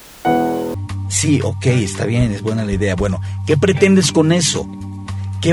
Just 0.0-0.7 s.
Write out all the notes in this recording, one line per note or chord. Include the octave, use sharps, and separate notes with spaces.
E1 E2 E3 B3 E4 F#5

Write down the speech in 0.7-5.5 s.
Sí, ok, está bien, es buena la idea. Bueno, ¿qué pretendes con eso? ¿Qué